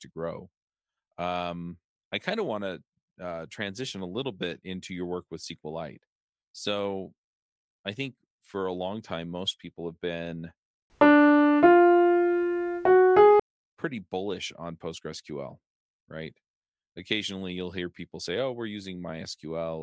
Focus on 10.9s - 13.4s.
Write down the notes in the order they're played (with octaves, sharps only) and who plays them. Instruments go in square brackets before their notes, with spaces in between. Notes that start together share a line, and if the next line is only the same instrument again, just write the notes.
[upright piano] D4
F4
F#4
G#4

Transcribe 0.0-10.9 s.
to grow. Um, I kind of want to uh, transition a little bit into your work with SQLite. So, I think for a long time, most people have been